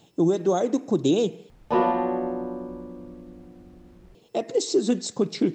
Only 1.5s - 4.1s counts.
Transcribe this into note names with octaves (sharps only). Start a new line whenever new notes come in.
F3 F#3 B3 D4